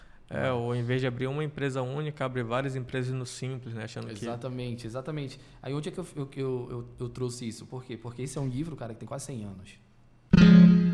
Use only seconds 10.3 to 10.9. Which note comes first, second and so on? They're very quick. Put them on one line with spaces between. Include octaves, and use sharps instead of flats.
F#3 F3 G#3